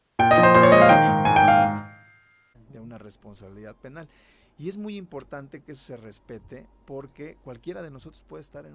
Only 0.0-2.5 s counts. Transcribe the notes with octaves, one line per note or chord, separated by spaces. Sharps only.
A#2 G5
D#5
F3
C5
A#2 C5
C#5
G#3 D#5
F5
D#3 G5
G#2
G#2 G#5
G5
G#2
F5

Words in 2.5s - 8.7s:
de una responsabilidad penal. Y es muy importante que eso se respete porque cualquiera de nosotros puede estar en